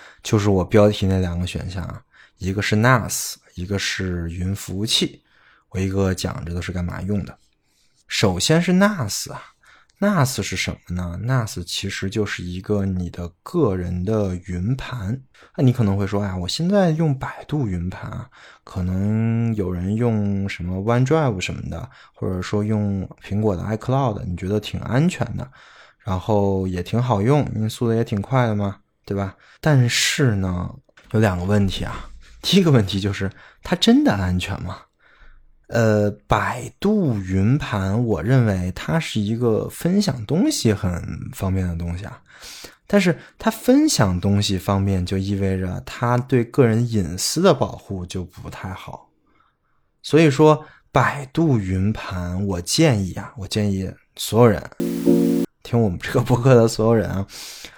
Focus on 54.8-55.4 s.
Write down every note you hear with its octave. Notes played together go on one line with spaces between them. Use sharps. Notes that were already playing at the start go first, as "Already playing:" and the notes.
Already playing: F3 A#3 C#4
F3 A#3 C#4